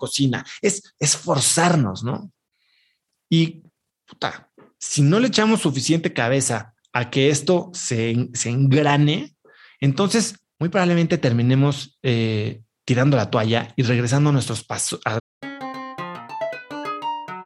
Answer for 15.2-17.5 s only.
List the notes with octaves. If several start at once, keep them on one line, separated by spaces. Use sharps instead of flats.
C#4
C4
C4
F3
A#2
A5
E5
B4
D4
G#4
A#5
F#3